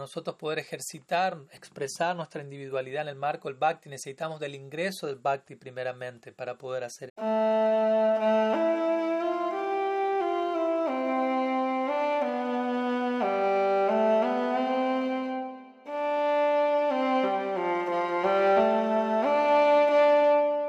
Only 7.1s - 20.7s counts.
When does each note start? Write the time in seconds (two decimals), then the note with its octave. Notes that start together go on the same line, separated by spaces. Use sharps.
7.19 A3
8.19 A3
8.53 E4
9.20 F4
9.53 G4
10.21 F4
10.54 E4
10.87 C4
11.88 D4
12.22 B3
13.22 G3
13.88 A3
14.23 B3
14.55 C4
15.90 D4
16.90 C4
17.23 G3
17.56 F3
17.90 F3
18.24 G3
18.57 A3
19.24 D4
19.91 D4